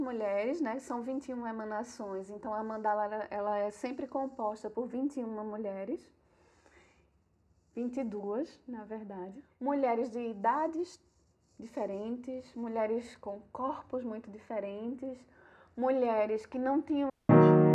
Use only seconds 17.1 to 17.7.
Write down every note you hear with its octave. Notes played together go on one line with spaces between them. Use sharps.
D#3 F#3 A#3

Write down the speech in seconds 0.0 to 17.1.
mulheres, né? São 21 emanações, então a mandala ela é sempre composta por 21 mulheres, 22, na verdade. Mulheres de idades diferentes, mulheres com corpos muito diferentes, mulheres que não tinham